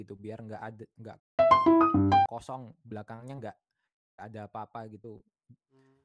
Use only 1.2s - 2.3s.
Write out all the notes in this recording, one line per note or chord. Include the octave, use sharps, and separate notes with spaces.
E5
C6
E4
D#6
G2
G5